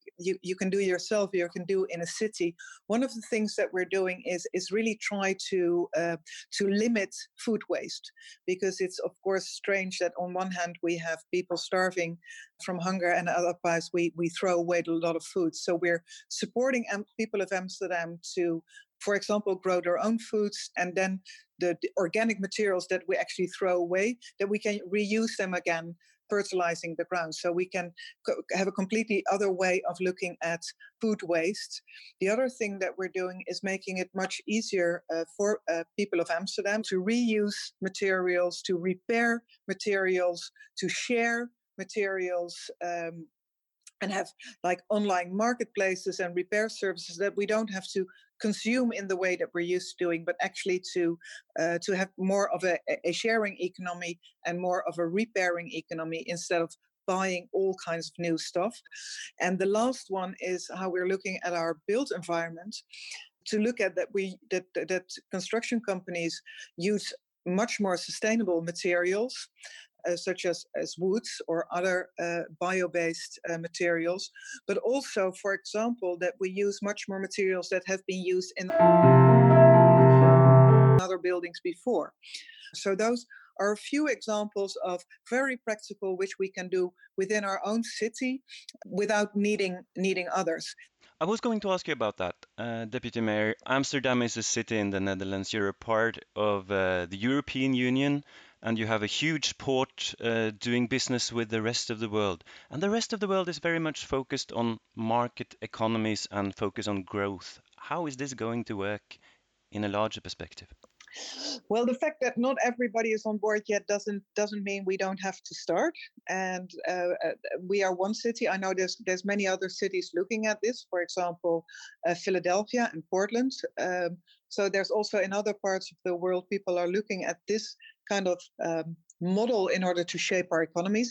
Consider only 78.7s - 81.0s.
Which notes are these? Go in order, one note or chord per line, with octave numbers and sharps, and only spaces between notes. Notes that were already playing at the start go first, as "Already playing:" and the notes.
Already playing: E4
F3
C3
A#3
E4
F3
C3
E3
C3
A3